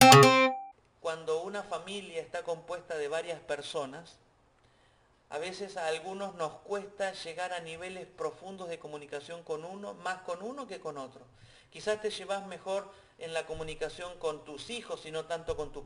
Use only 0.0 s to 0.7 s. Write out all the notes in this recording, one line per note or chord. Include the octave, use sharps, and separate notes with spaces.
C4
C#3
C4